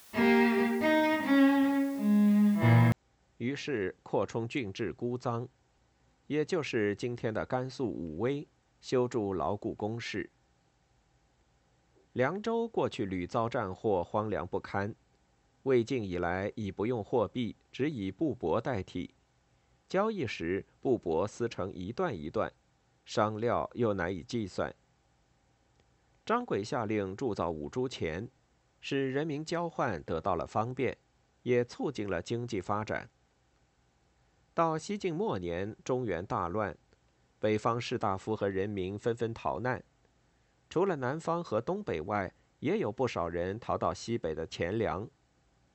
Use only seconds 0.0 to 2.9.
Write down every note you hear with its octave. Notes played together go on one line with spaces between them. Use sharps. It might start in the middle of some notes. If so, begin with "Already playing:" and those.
A#3 G4
D#4
C#4
G#3
A#2 E3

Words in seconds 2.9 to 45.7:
于是扩充郡治姑臧，也就是今天的甘肃武威。修筑牢固工事。凉州过去屡遭战祸，荒凉不堪。魏晋以来，已不用货币，只以布帛代替。交易时，布帛撕成一段一段，商料又难以计算。张轨下令铸造五铢钱，使人民交换得到了方便，也促进了经济发展。到西晋末年，中原大乱。北方士大夫和人民纷纷逃难，除了南方和东北外，也有不少人逃到西北的钱粮。